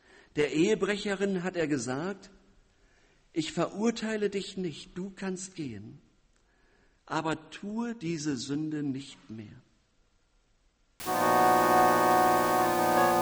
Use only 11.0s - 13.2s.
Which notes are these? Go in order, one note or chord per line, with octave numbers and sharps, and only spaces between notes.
A#2 F3 B3 D#4 F#4
F4
F#4
F4
D#4
C#5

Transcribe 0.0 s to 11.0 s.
Der Ehebrecherin hat er gesagt, ich verurteile dich nicht, du kannst gehen, aber tue diese Sünde nicht mehr.